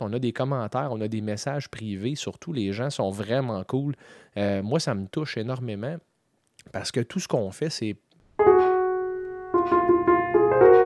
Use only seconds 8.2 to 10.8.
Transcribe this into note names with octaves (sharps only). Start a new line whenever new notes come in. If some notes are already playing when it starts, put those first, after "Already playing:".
G#4
F#4
F4
F4
F4
F4
F4 G#4
C5
F#4 A#4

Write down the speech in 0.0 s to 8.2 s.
On a des commentaires, on a des messages privés. Surtout, les gens sont vraiment cool. Euh, moi, ça me touche énormément parce que tout ce qu'on fait, c'est